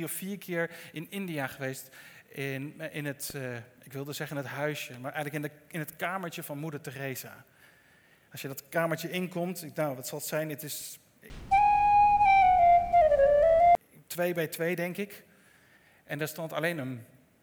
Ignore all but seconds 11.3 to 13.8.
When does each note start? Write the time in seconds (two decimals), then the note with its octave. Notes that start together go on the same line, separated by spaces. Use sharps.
11.51 G5
11.58 G#5
12.20 G#5
12.26 G5
12.42 F#5
12.59 F5
12.93 F5
13.02 D#5
13.10 D5
13.17 C#5
13.26 D5
13.43 E5
13.60 F5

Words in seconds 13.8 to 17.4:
twee bij twee denk ik. En daar stond alleen een,